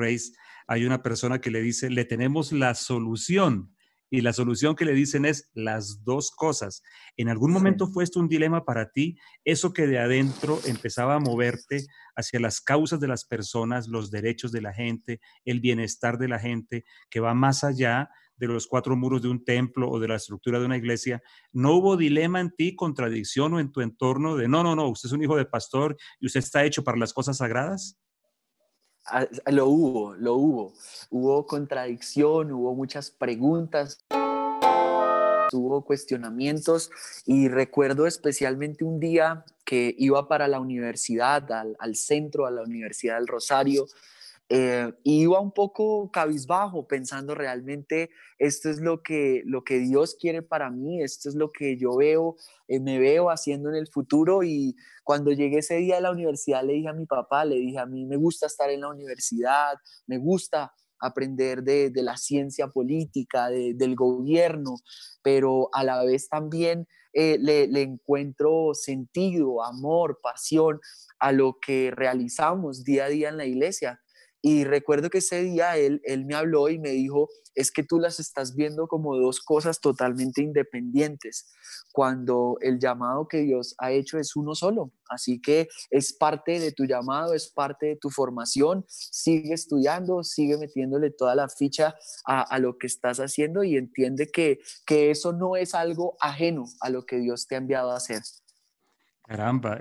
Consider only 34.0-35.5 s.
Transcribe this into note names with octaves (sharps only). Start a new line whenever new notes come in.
C#4 A4
F3 A3 C4
D#5